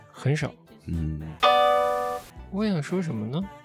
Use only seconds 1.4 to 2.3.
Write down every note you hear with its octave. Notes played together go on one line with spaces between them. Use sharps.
B3 D5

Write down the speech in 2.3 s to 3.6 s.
我想说什么呢？